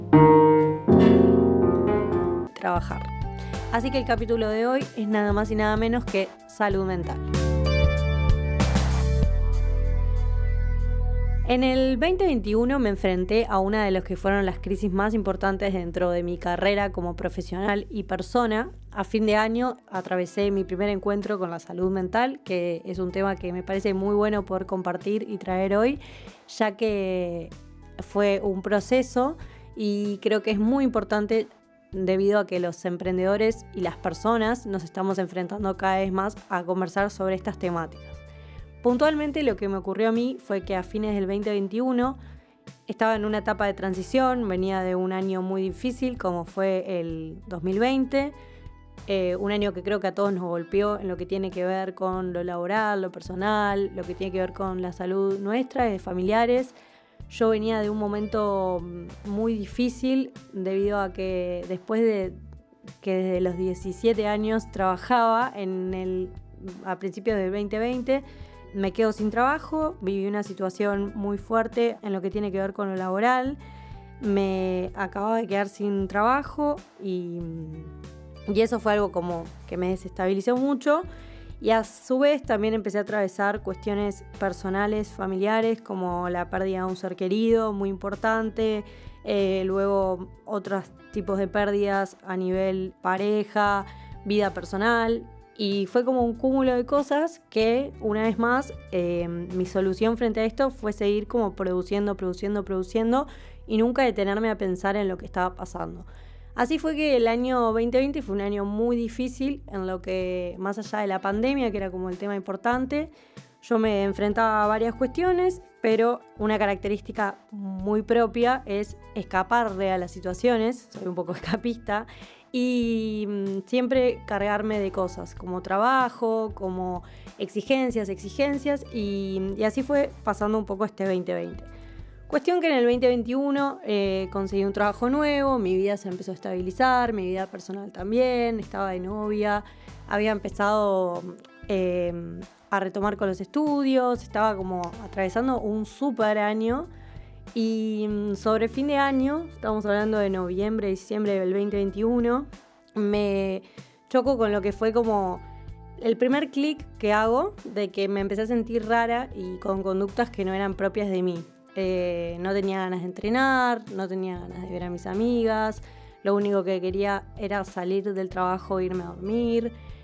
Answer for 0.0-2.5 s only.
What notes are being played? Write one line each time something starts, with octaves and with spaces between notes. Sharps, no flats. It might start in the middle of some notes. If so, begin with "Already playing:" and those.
Already playing: G#2 F3 G#3
D#3
F2 C3 F#3 A#3
F3
G#3
F3